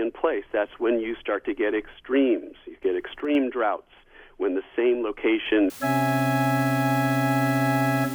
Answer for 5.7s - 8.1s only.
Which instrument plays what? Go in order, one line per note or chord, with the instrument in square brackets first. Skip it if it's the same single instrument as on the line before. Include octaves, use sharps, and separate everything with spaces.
[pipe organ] C3 C#4 E5 G#5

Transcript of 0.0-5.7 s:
in place, that's when you start to get extremes. You get extreme droughts when the same location